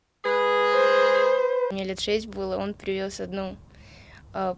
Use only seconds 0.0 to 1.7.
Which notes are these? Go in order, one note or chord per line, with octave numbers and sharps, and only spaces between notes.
G#3 G#4 B4
C5